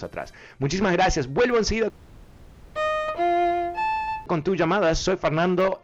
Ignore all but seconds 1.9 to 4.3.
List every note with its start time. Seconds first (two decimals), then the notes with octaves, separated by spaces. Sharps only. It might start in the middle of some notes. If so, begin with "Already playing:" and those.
2.76 D#5
3.17 F4
3.76 A5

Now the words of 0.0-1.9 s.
atrás. Muchísimas gracias. Vuelvo enseguida